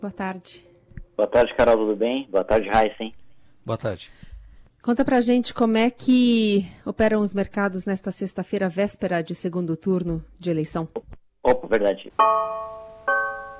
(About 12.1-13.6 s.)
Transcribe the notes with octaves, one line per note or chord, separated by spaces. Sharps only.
A4 E5 A5 C#6
A4 C#5 G5 C#6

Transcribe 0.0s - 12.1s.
Boa tarde. Boa tarde, Carol, tudo bem? Boa tarde, Heisen. Boa tarde. Conta pra gente como é que operam os mercados nesta sexta-feira, véspera de segundo turno de eleição. Opa, verdade.